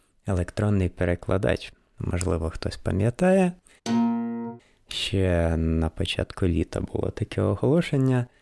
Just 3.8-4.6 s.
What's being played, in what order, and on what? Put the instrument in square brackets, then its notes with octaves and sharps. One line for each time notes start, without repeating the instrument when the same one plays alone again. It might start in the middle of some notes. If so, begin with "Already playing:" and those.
[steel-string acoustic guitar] A#2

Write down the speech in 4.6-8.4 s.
ще на початку літа було таке оголошення.